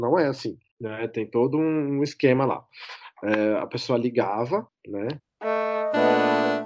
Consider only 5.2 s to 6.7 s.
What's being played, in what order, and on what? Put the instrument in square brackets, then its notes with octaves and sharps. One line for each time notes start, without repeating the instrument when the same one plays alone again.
[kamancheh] A3 [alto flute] D#5
[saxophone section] A#2 A3 [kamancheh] B3 B4 [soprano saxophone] D4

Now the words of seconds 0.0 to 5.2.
Não é assim. Né? Tem todo um esquema lá. É, a pessoa ligava, né?